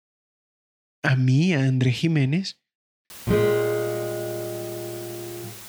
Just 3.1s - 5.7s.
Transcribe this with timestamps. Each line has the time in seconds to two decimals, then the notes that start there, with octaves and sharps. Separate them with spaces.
3.27 A#2 G3 G#3